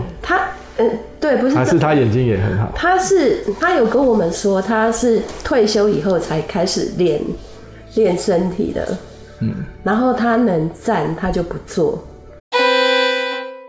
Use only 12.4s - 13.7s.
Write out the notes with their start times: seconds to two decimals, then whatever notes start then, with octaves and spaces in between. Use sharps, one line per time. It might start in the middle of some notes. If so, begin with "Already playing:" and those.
12.53 C4 B4